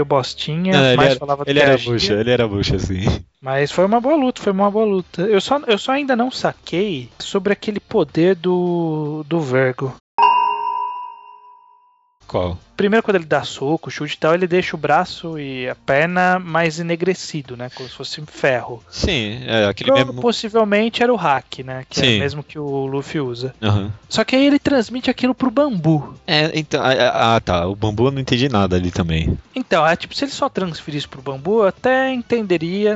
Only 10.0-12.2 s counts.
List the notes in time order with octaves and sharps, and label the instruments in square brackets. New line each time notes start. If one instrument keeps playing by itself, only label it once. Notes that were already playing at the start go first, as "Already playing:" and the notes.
[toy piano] A#5 B5